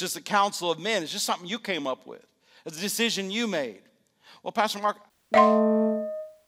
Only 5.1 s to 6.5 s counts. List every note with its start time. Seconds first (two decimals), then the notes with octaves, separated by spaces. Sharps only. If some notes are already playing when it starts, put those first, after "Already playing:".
5.34 A3 D#5 E5 F#5 C6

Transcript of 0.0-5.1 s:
just a counsel of men, it's just something you came up with, it's a decision you made. Well, Pastor Mark,